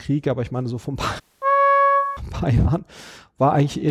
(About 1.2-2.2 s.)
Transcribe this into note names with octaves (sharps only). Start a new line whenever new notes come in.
C#5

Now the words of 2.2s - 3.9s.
ein paar Jahren, war eigentlich eher